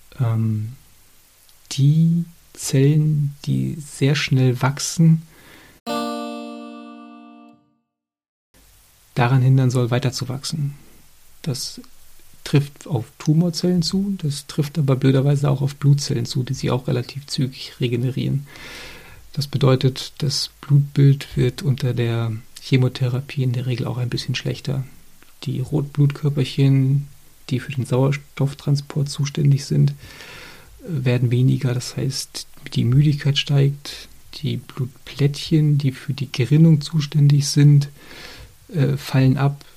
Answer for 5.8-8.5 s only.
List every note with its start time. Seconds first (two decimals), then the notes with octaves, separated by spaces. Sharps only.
5.87 A#3 D4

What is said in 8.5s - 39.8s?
daran hindern soll, weiterzuwachsen. Das trifft auf Tumorzellen zu, das trifft aber blöderweise auch auf Blutzellen zu, die sich auch relativ zügig regenerieren. Das bedeutet, das Blutbild wird unter der Chemotherapie in der Regel auch ein bisschen schlechter. Die Rotblutkörperchen, die für den Sauerstofftransport zuständig sind, werden weniger. Das heißt, die Müdigkeit steigt, die Blutplättchen, die für die Gerinnung zuständig sind, äh, fallen ab.